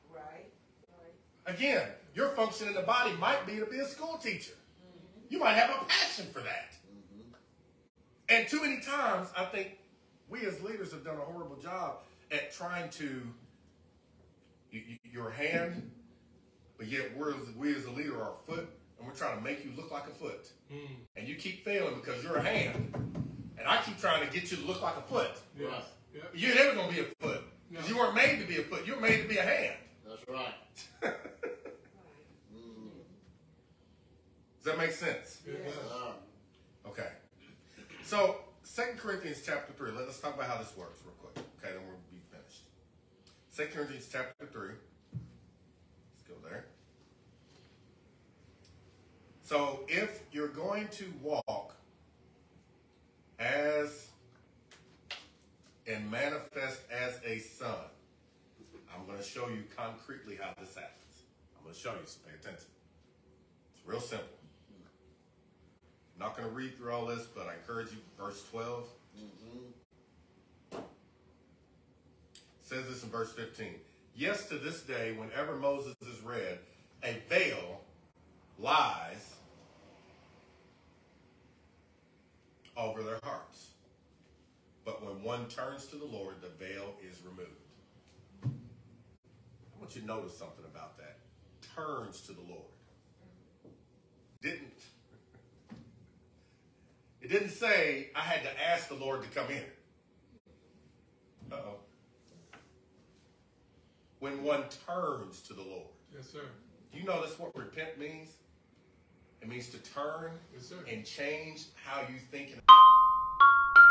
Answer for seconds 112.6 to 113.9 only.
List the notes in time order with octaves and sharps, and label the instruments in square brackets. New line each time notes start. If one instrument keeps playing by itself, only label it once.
[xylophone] C6 D#6
C#6 F6
F6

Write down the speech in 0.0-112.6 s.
right. Again, your function in the body might be to be a school teacher. You might have a passion for that. Mm-hmm. And too many times, I think we as leaders have done a horrible job at trying to, you, you, your hand, but yet we're, we as a leader are foot, and we're trying to make you look like a foot. And you keep failing because you're a hand, and I keep trying to get you to look like a foot. Yes. Yep. You're never going to be a foot because you weren't made to be a foot. You were made to be a hand. That's right. Does that make sense? It does. Uh, Okay. So, Second Corinthians chapter 3. Let, us talk about how this works real quick. Okay, then we'll be finished. Second Corinthians chapter 3. Let's go there. So, if you're going to walk as and manifest as a son, I'm going to show you concretely how this happens. I'm going to show you, so pay attention. It's real simple. I'm not going to read through all this, but I encourage you. Verse 12 says this in verse 15. Yes, to this day, whenever Moses is read, a veil lies over their hearts. But when one turns to the Lord, the veil is removed. I want you to notice something about that. Turns to the Lord. Didn't it didn't say I had to ask the Lord to come in. Uh oh. When one turns to the Lord. Yes, sir. Do you know that's what repent means? It means to turn Yes, and change how you think and